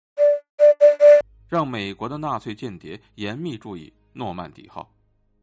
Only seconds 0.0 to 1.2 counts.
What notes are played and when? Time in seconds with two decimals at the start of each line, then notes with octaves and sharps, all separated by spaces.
0.19 D5
0.60 D5
0.81 D5
1.01 D5